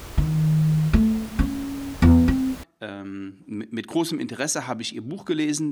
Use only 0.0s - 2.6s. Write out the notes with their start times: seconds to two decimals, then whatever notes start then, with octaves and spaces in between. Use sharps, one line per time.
0.18 D#3
0.93 A3
1.39 C#4
2.02 E2
2.28 C4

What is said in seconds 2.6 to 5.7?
ähm, mit, mit, großem Interesse habe ich Ihr Buch gelesen.